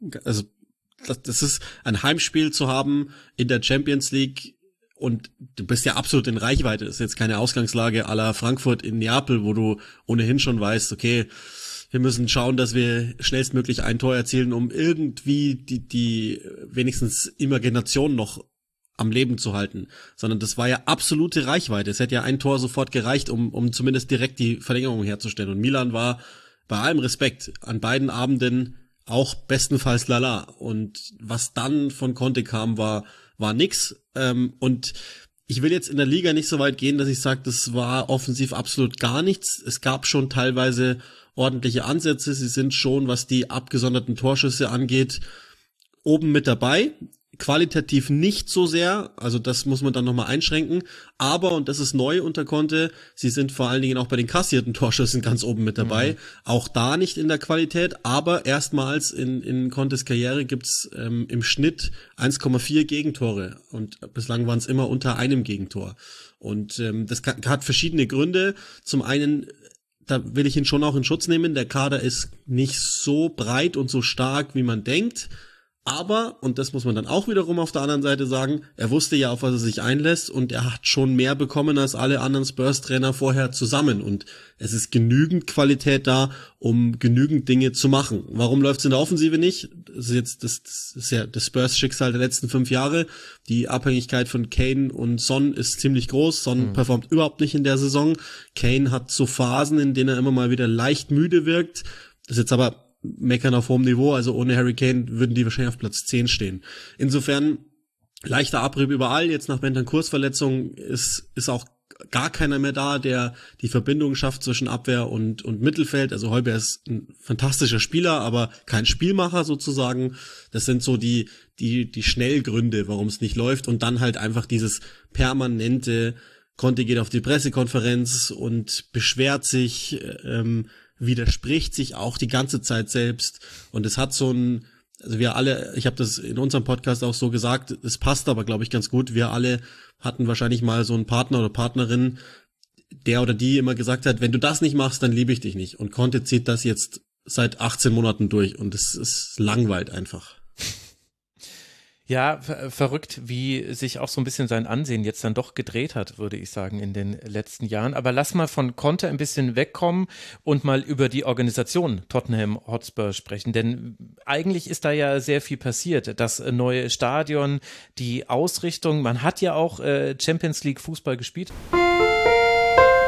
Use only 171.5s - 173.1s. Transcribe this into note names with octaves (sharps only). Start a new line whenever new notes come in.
F4 F5
A4
A#4
C5